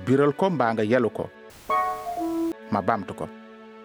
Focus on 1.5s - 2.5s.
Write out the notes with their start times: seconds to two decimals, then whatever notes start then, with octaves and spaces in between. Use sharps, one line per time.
1.69 A4 D#5 F#5 C#6
2.05 F5
2.19 E4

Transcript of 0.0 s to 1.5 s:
biral ko mbaa nga yelu ko